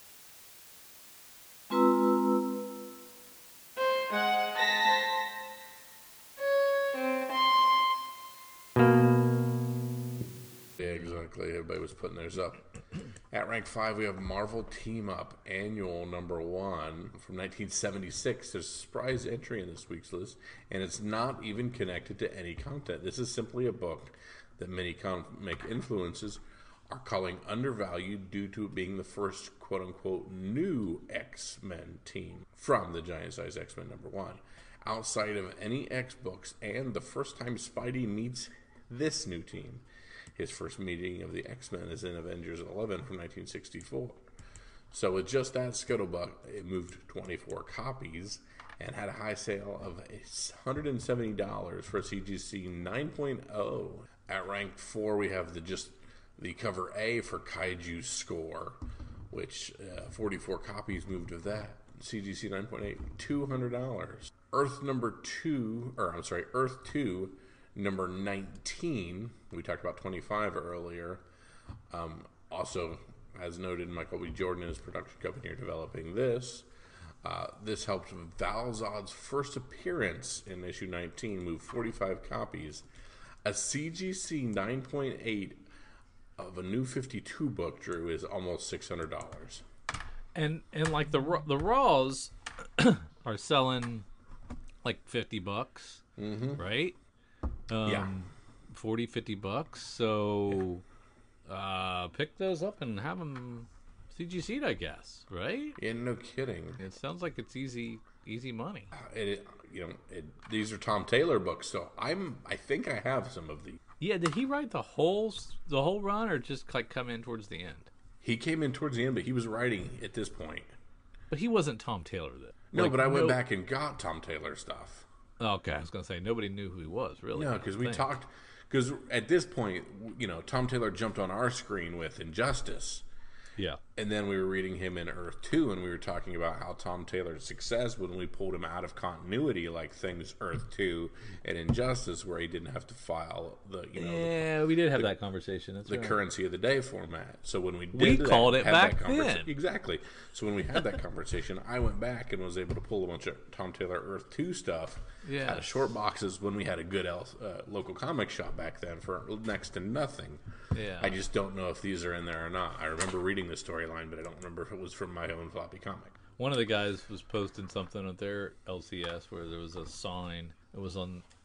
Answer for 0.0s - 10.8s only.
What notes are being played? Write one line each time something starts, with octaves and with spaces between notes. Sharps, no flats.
G#3 C4 F4 B4 A#5 E6
C5
G#3 F#5
A5 A#6 B6
C5
C#5
C4
C6
B2 A#3